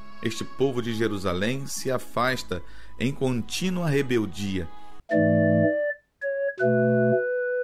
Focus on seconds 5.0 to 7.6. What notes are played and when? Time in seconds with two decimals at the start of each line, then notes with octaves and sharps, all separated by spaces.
5.11 G#2 E3 A3 D5
6.22 C#5
6.60 B2 A3 B4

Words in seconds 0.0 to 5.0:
este povo de Jerusalém se afasta em contínua rebeldia,